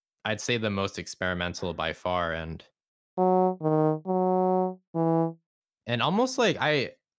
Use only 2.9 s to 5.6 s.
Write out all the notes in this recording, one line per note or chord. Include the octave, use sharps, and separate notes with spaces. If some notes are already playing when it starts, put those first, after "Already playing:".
F#3
D#3
F#3
E3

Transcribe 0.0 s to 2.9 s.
i'd say the most experimental by far and